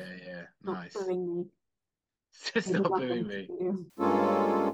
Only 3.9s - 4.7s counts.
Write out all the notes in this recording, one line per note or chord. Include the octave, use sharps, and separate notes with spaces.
G2 G#3 A#3 C#4 F4 A4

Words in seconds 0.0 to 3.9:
Yeah, yeah, Stop nice. booing me. Stop booing me.